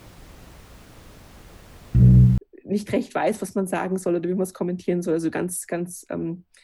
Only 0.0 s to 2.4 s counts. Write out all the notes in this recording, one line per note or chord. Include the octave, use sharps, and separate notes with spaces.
B1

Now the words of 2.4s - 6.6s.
nicht recht weiß, was man sagen soll oder wie man es kommentieren soll. Also ganz, ganz ähm,